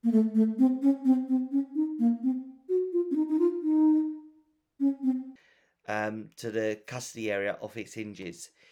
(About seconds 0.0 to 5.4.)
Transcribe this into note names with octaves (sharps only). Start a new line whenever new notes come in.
A#3
A3
A3
C4
C#4
C4
C4
C#4
D#4
A#3
C4
F#4
F4
C#4
D#4
D#4
F4
D#4
C#4
C4